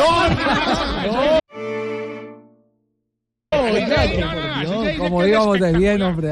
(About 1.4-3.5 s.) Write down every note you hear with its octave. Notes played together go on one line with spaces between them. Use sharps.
A#2 A3 D4 A4 D5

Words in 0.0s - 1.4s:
No,